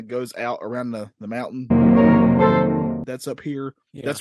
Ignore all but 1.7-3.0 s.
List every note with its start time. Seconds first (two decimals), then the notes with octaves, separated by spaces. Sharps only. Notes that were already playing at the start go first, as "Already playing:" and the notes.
Already playing: F2 C3 D#3 F#3 A#3
1.96 A#4 C#5
2.39 A4 C5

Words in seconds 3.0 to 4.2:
that's up here. yeah. That's